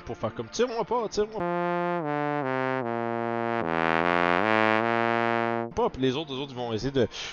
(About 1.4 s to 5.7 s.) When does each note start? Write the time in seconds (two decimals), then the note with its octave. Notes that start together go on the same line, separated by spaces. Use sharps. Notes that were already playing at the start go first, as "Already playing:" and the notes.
Already playing: F3
2.03 D3
2.42 C3
2.82 A#2
3.62 E2
4.02 F2
4.43 A2
4.82 A#2